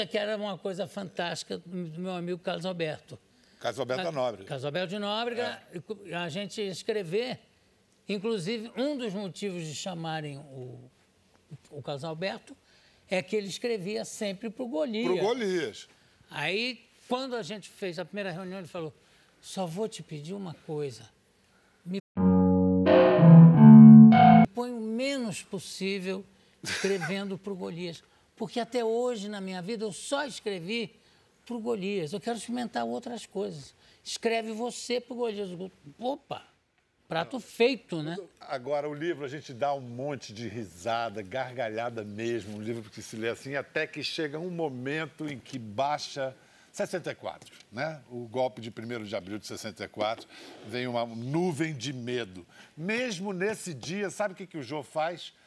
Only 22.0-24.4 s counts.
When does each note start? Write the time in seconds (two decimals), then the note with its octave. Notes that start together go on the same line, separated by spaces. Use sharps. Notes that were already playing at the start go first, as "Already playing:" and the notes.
22.17 F#2
22.86 D#4 F#4 C5 D#5 E5
23.18 E2 G#2 D3 E3
23.54 D3 A3
24.12 E2 A2 F5 F#5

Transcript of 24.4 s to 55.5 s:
põe o menos possível escrevendo para o Golias. Porque até hoje, na minha vida, eu só escrevi para o Golias. Eu quero experimentar outras coisas. Escreve você para o Golias. Opa! Prato feito, né? Agora, o livro, a gente dá um monte de risada, gargalhada mesmo, um livro que se lê assim, até que chega um momento em que baixa 64, né? O golpe de 1 de abril de 64, vem uma nuvem de medo. Mesmo nesse dia, sabe o que, que o Jô faz?